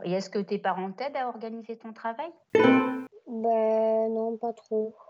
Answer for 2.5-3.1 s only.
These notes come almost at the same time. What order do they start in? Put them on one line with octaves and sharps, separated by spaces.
A4 B4 C4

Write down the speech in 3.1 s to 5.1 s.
Ben non, pas trop.